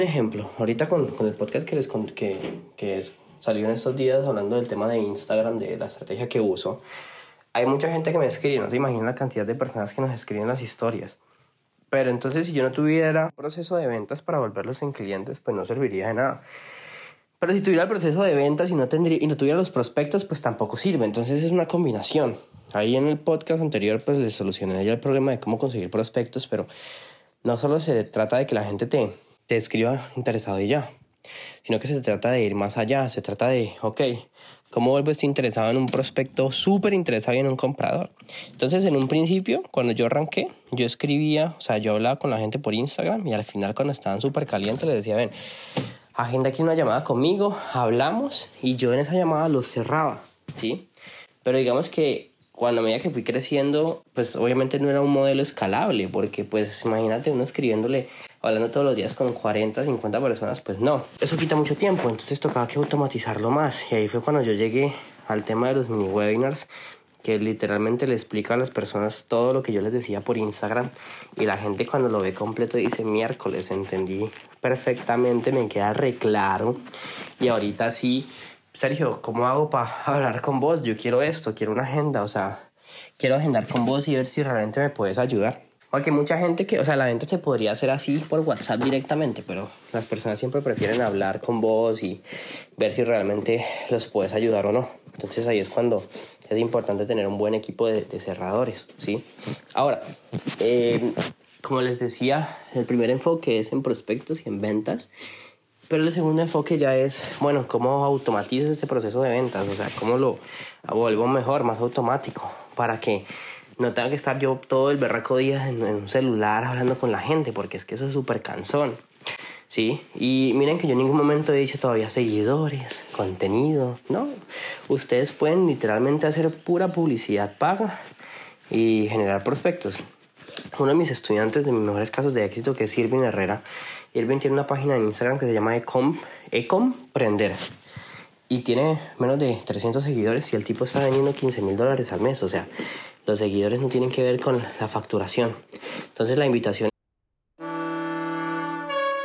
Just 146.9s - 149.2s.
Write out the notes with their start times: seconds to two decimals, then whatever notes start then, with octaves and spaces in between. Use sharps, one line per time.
147.61 E3 D4
148.89 C#5